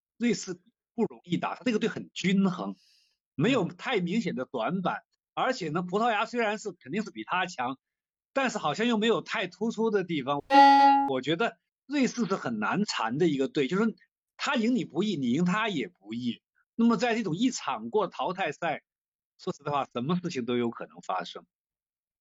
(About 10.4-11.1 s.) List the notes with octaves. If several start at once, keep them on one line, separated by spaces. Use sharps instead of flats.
C#4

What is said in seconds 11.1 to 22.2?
我觉得瑞士是很难缠的一个队，就是他赢你不易，你赢他也不易。那么在这种一场过淘汰赛，说实话，什么事情都有可能发生。